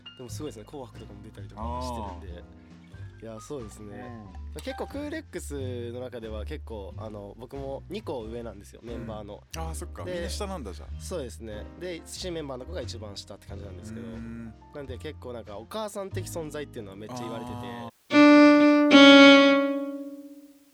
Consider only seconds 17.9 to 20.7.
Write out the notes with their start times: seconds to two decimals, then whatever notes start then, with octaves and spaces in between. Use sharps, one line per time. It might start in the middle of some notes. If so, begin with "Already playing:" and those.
18.12 D4
18.91 C#4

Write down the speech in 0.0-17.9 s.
でもすごいですね紅白とかも出たりとかしてるんでいやそうですね、結構クール X の中では結構あの僕も2個上なんですよメンバーの、ああそっか。みでんな下なんだじゃあ。そうですね。で新メンバーの子が一番下って感じなんですけど。うん。なんで結構なんかお母さん的存在っていうのはめっちゃ言われて